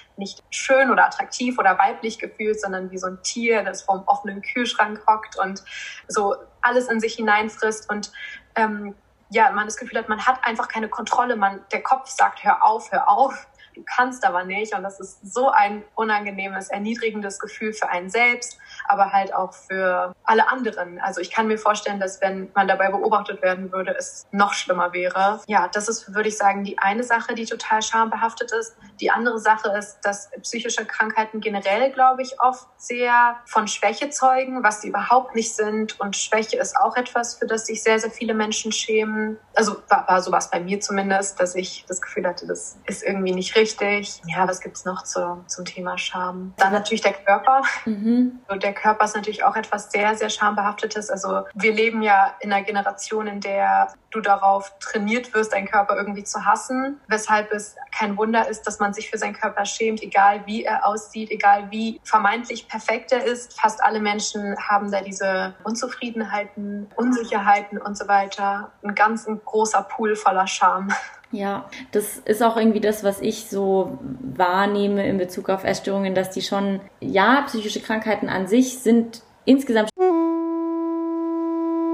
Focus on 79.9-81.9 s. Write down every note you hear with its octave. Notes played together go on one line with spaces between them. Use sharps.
F#4
E4